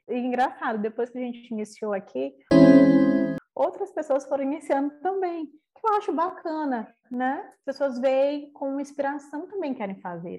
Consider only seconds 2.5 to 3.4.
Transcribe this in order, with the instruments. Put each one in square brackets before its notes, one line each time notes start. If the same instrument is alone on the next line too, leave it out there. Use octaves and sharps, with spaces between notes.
[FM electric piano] E3 G#3 C4 C#4 E4 C5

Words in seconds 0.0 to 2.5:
E engraçado, depois que a gente iniciou aqui,